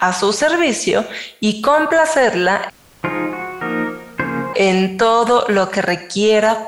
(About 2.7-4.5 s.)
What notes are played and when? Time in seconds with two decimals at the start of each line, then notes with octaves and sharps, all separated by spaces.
3.04 F3 G#3 D#4 F4
3.33 F#4
3.61 F3 A#3 D#4 A#4
4.19 C#3 F3 A#3 C#4 C5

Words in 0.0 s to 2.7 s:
a su servicio y complacerla